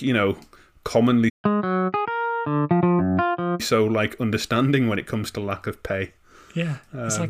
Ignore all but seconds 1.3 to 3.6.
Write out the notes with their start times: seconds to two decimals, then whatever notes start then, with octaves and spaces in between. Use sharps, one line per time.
1.45 G#3
1.63 F#3
1.94 G#4
2.08 A#4
2.46 D3
2.71 F3
2.83 F3
2.99 F#2
3.19 F4
3.38 F3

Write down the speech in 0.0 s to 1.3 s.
you know commonly